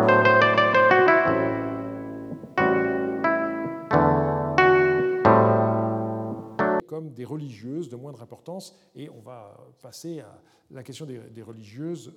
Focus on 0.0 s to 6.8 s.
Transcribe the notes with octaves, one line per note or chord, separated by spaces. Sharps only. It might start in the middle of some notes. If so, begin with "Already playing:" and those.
Already playing: A2 F#3 B3 D4
C5
C5
D5
D5
C5
F#4
E4
A1 A2 F#3 C4
A1 A2 G3 C4 F#4
E4
E2 D3 A3
F#4
A2 G3 C4
F#3 A3 D4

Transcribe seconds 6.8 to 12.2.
comme des religieuses de moindre importance, et on va passer à la question des, religieuses